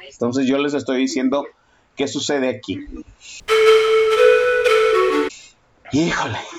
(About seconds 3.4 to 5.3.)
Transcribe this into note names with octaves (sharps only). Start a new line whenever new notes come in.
A4
A4
A4
B4
B4
A4
F#4
D4